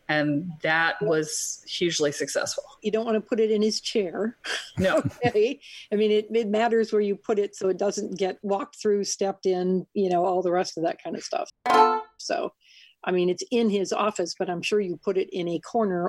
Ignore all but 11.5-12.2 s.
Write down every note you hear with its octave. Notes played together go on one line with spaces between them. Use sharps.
B3 F4 A4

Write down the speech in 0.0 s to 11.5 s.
And that was hugely successful. You don't want to put it in his chair. No. okay. I mean, it, it matters where you put it so it doesn't get walked through, stepped in, you know, all the rest of that kind of stuff.